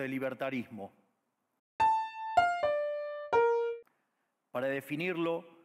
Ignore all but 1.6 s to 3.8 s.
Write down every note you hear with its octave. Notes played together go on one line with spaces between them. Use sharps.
A5
F5
D5
A#4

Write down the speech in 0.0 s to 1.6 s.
de libertarismo.